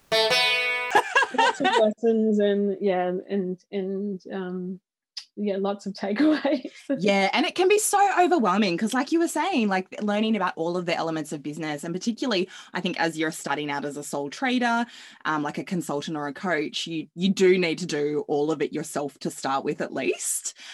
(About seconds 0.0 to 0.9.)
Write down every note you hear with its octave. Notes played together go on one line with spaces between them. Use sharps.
A3
B3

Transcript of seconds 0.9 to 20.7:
lots of lessons and yeah, and and um yeah lots of takeaways yeah and it can be so overwhelming because like you were saying like learning about all of the elements of business and particularly i think as you're starting out as a sole trader um, like a consultant or a coach you you do need to do all of it yourself to start with at least